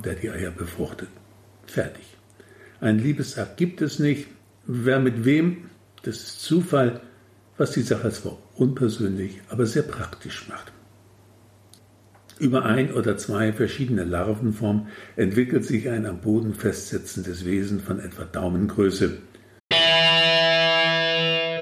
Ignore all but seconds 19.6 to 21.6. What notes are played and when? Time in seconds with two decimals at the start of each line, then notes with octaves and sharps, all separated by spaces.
19.72 B4 E5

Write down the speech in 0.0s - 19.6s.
der die Eier befruchtet. Fertig. Ein Liebesakt gibt es nicht. Wer mit wem, das ist Zufall, was die Sache zwar unpersönlich, aber sehr praktisch macht. Über ein oder zwei verschiedene Larvenformen entwickelt sich ein am Boden festsetzendes Wesen von etwa Daumengröße.